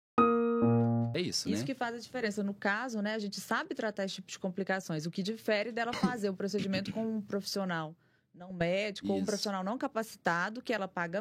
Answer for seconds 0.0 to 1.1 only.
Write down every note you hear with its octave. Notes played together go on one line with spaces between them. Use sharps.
A#3 D#6
A#2